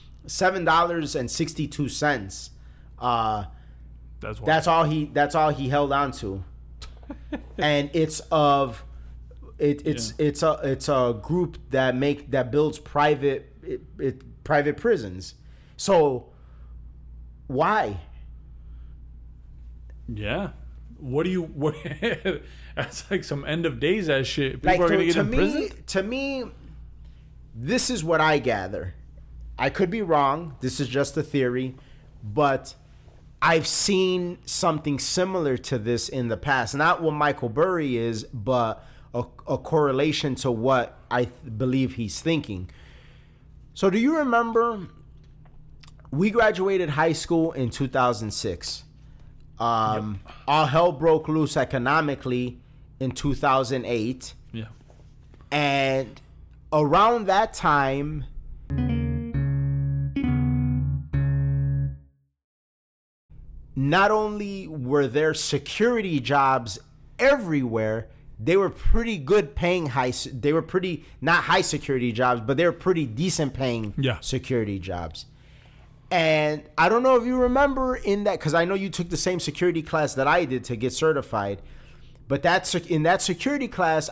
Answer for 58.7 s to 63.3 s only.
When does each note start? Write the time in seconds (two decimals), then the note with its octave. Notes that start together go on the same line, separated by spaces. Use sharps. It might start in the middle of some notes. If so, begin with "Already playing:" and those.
Already playing: D#2 C#3
58.78 B3
58.89 A#3
59.34 C#2 C#3
60.16 C#4
60.23 D#2 C#3 B3
61.13 C#2 C#3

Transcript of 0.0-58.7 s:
seven dollars and sixty two cents. Uh, That's why. that's all he. That's all he held on to, and it's of. It, it's it's a it's a group that make that builds private it, it, private prisons. So why? yeah. What do you? What? that's like some end of days ass shit. People like are gonna get to me imprisoned. to me this is what i gather. I could be wrong. This is just a theory. But i've seen something similar to this in the past. Not what michael burry is but a, a correlation to what i th- believe he's thinking. So do you remember we graduated high school in 2006 um, all hell broke loose economically in 2008 Yeah. and around that time,